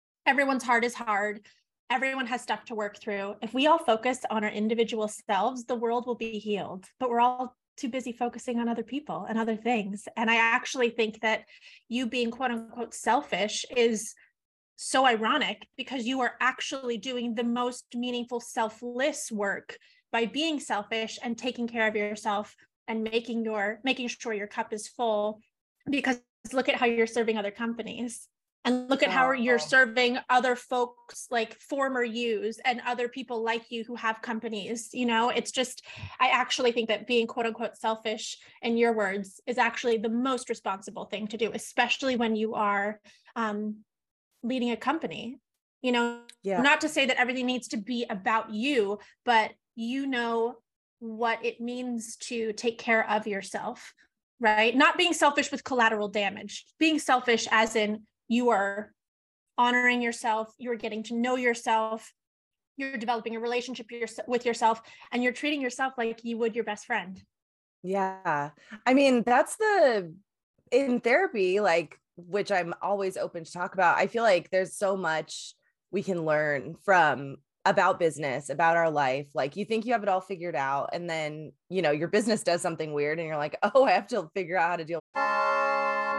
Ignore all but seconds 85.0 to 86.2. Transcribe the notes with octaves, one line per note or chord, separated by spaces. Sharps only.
G#3 C#4 A5 C6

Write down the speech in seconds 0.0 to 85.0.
Everyone's heart is hard. Everyone has stuff to work through. If we all focus on our individual selves, the world will be healed. But we're all too busy focusing on other people and other things. And I actually think that you being quote unquote selfish is so ironic because you are actually doing the most meaningful selfless work by being selfish and taking care of yourself and making your making sure your cup is full because look at how you're serving other companies and look at how you're serving other folks like former yous and other people like you who have companies you know? It's just i actually think that being quote unquote selfish in your words is actually the most responsible thing to do especially when you are um, leading a company you know yeah. not to say that everything needs to be about you but you know what it means to take care of yourself right? Not being selfish with collateral damage, being selfish as in you are honoring yourself, you're getting to know yourself, you're developing a relationship with yourself, and you're treating yourself like you would your best friend. Yeah. I mean, that's the in therapy, like, which I'm always open to talk about. I feel like there's so much we can learn from about business, about our life. Like you think you have it all figured out and then, you know, your business does something weird and you're like, "Oh, I have to figure out how to deal